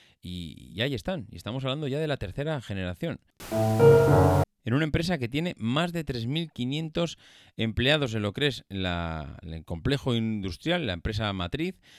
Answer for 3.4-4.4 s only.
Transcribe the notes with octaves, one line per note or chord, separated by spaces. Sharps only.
A2
F#1 A#4
F#2 D3